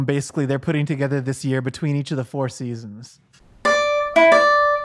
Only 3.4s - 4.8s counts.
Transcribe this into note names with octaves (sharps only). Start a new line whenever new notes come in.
D5
E4
D5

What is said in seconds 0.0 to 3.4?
basically they're putting together this year between each of the four seasons.